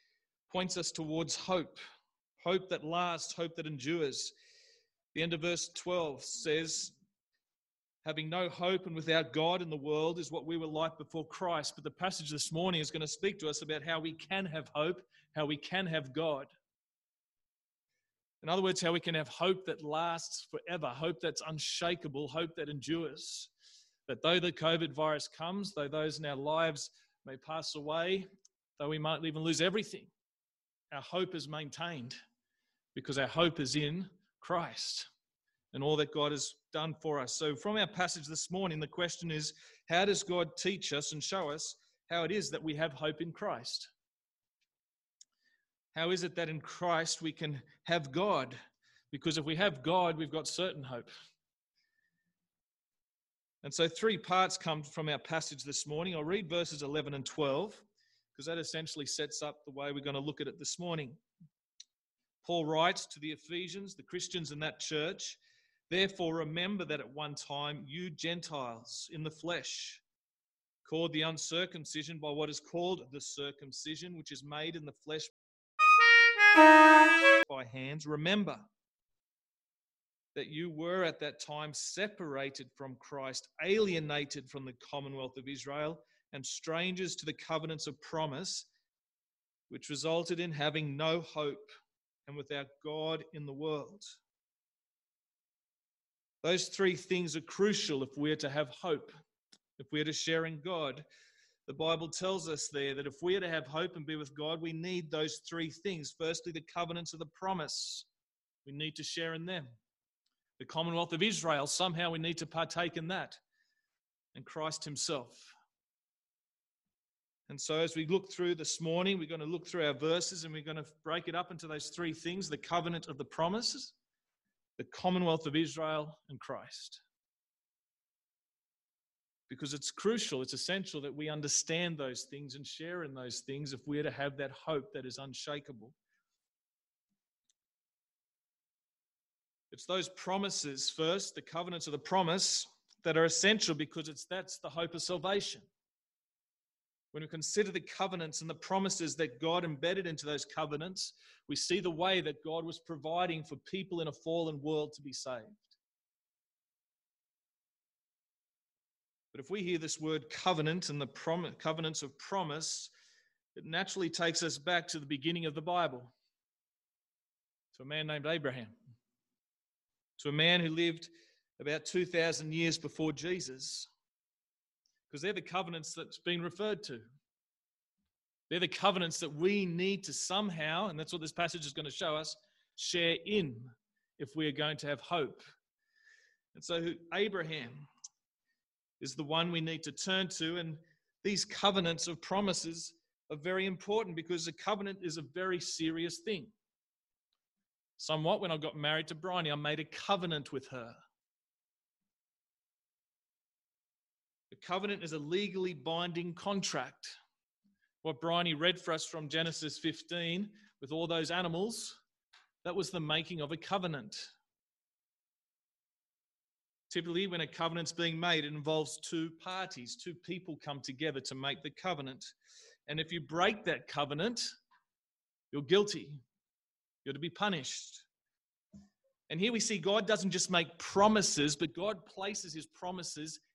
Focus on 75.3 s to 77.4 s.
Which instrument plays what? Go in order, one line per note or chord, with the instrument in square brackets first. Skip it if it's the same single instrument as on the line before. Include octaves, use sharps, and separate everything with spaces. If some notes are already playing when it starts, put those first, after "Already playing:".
[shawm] D#6
A#4
G#4
[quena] D#4 [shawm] E4
[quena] C#5